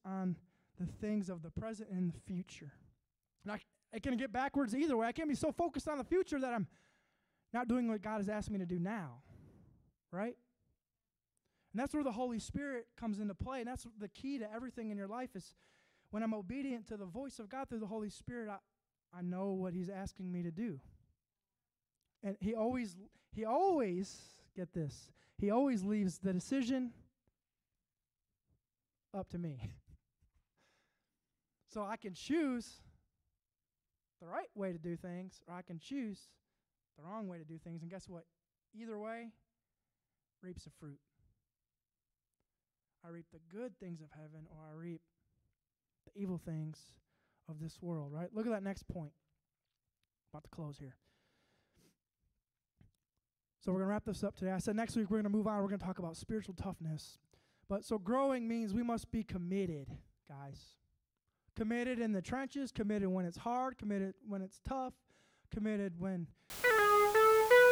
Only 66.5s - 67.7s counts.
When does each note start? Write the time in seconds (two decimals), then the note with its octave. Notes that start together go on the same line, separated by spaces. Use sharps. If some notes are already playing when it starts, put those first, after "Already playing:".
66.64 B4
66.71 A4
66.78 G#4
67.14 A4
67.50 B4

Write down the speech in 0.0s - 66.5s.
on the things of the present and the future. And I, I can get backwards either way. I can't be so focused on the future that I'm not doing what God has asked me to do now. Right? And that's where the Holy Spirit comes into play. And that's the key to everything in your life is when I'm obedient to the voice of God through the Holy Spirit, I, I know what He's asking me to do. And he always, he always, get this, he always leaves the decision up to me. so I can choose the right way to do things, or I can choose the wrong way to do things. And guess what? Either way reaps a fruit. I reap the good things of heaven, or I reap the evil things of this world, right? Look at that next point. About to close here. So we're going to wrap this up today. I said next week we're going to move on. We're going to talk about spiritual toughness. But so growing means we must be committed, guys. Committed in the trenches, committed when it's hard, committed when it's tough, committed when